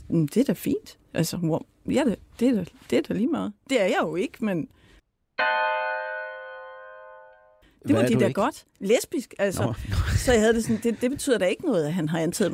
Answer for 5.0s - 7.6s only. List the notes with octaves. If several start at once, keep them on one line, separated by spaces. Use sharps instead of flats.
C5 D#5 F#5 A5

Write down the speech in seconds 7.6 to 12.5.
Hvad må de da ikke? godt. Lesbisk, altså. Nå. Så jeg havde det sådan, det, det betyder da ikke noget, at han har antaget